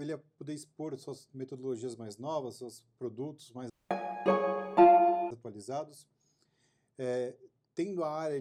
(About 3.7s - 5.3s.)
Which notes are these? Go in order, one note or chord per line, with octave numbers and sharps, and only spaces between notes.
G#5
G#4 C#5 G#5
F4 A5